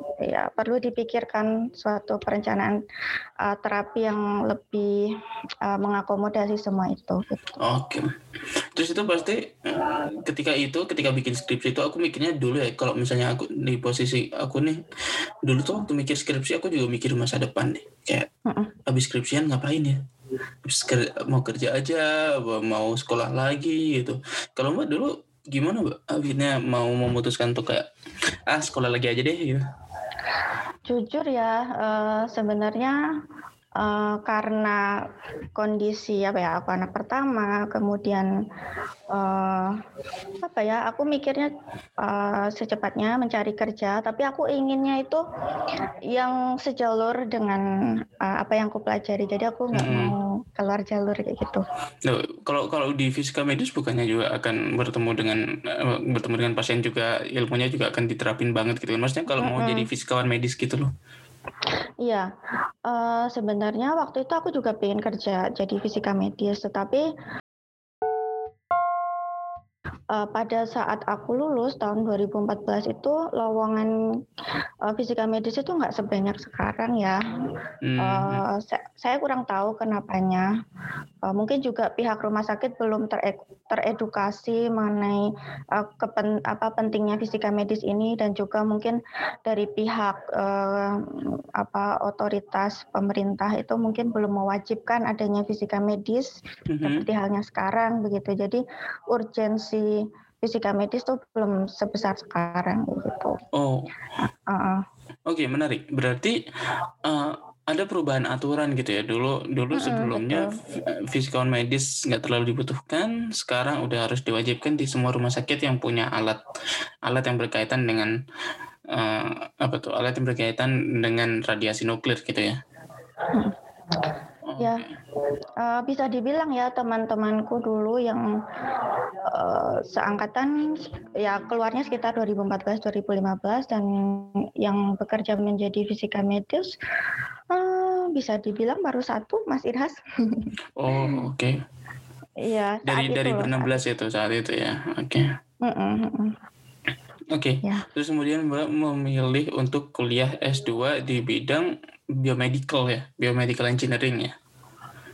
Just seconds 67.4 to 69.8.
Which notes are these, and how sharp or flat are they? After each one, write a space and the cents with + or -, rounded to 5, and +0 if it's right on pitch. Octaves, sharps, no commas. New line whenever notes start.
A4 +0 F#5 +0
F5 +0 C6 +35